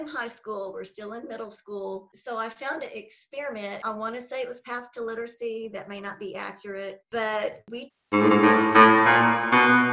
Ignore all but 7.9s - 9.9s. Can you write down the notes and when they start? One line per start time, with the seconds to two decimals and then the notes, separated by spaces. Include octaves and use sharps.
8.12 G#2
8.21 A2
8.30 G#2
8.43 A2
8.75 A2
9.06 A#2
9.52 B2